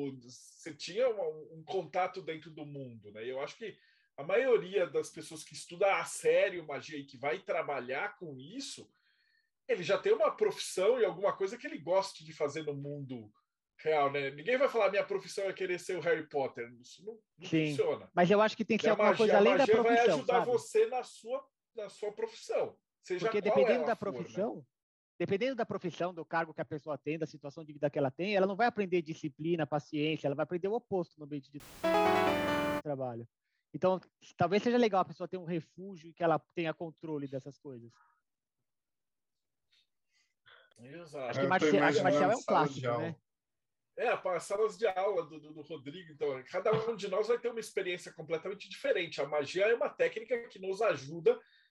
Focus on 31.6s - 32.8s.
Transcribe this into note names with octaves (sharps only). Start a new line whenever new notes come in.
F#3 E4 E5
G#4 G#5
G#2 F#4 F#5
E4 E5
E2 D4 D5
D3 D4 D5